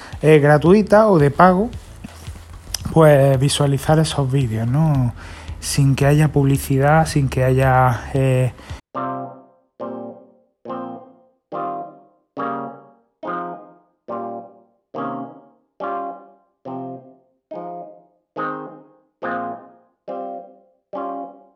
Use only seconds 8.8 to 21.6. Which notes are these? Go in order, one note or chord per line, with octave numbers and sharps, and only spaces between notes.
C3 G3 C4 F4
A#2 G3 C4
A#2 F3 C4
D#3 G3 C4 F4
C#3 G3 A#3 C#4
F3 G#3 C4 D#4
A#2 G3 C#4 F4
C3 D#3 A#3 C#4
G3 C#4 F4
C3 F3 C4
F3 G#3 D#4
D#3 G#3 C4 D#4
A#2 F3 G#3 C4 F4
G3 C4 F4
G3 C#4 F4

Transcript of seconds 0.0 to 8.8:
eh, gratuita o de pago pues visualizar esos vídeos ¿no? sin que haya publicidad sin que haya eh,